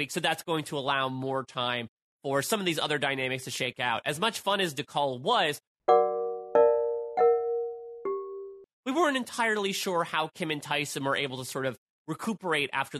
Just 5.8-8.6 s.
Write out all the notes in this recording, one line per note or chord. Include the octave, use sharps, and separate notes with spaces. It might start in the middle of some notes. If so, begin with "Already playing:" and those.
F#4 A#4 D5 F#5 D6
A#4 D5 E5 F5 A5
A#4 E5 F#5
G4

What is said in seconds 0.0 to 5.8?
week. So that's going to allow more time for some of these other dynamics to shake out. As much fun as Dakal was,